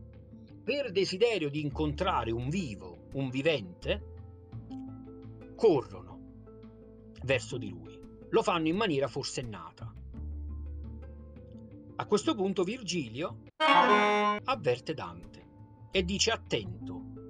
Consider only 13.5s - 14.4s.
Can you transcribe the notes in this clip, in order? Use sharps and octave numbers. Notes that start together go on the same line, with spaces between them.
D#4
C#4
F3
B3
G#3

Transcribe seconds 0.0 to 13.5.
per desiderio di incontrare un vivo, un vivente, corrono verso di lui. Lo fanno in maniera forsennata. A questo punto Virgilio